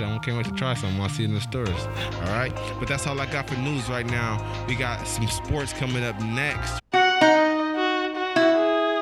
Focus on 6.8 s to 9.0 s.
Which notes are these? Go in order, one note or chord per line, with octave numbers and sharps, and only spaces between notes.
F#4 F#5
D#4
D#5
F#4
F#4
E4
G#4